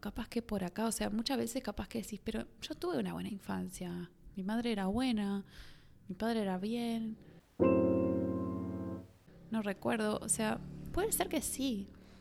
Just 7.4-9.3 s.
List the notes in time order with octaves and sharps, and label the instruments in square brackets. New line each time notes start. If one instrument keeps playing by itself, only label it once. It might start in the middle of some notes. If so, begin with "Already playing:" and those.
[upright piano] F#2 A2 C4 C6 E7